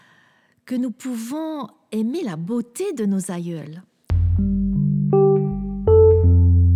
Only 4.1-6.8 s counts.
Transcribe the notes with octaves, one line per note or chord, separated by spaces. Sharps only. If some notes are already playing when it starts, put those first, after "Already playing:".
Already playing: G1 F2
G3
D3
G3 G4
G1
F2 A4
F2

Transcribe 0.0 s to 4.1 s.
que nous pouvons aimer la beauté de nos aïeuls.